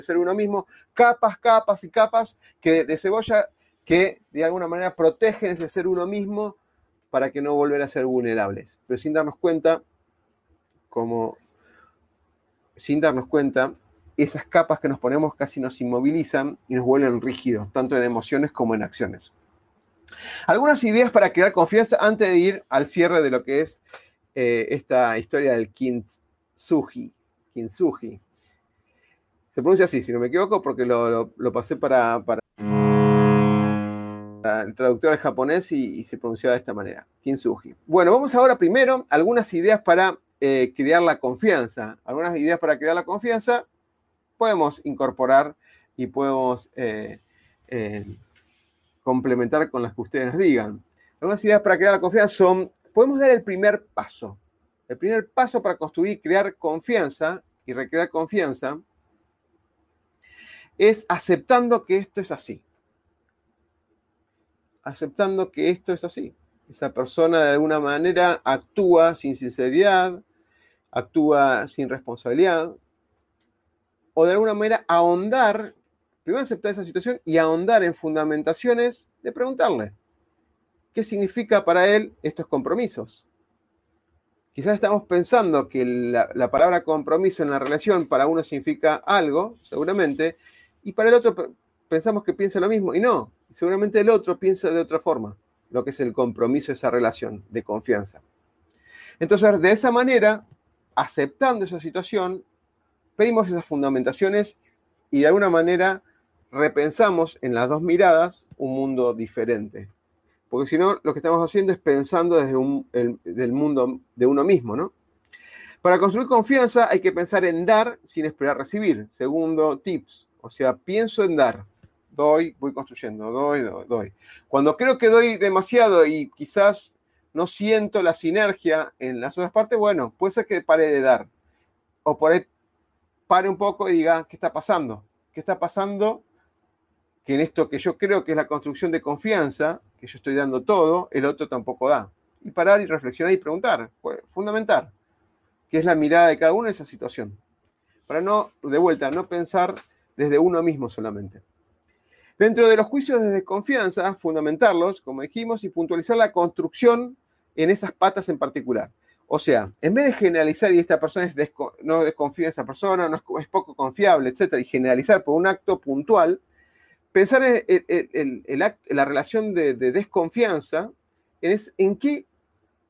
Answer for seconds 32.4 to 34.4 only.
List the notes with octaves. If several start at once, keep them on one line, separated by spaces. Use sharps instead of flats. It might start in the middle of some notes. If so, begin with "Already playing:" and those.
G#2 C#3 G#3